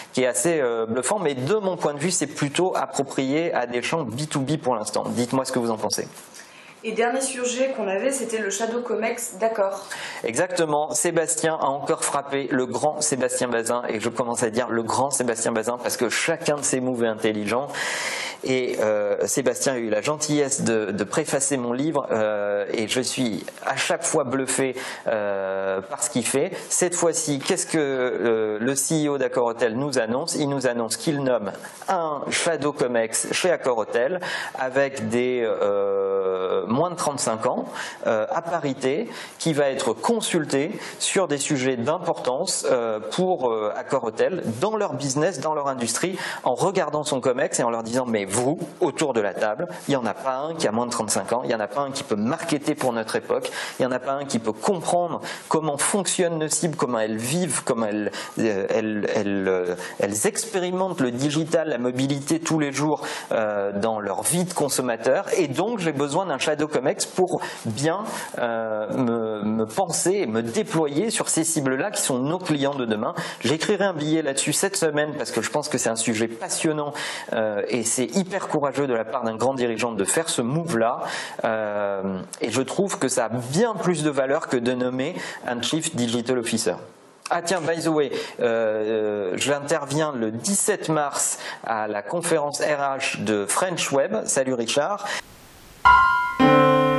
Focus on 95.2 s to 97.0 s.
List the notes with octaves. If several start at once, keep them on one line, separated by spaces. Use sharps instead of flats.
B5 C6 F6
D3 C4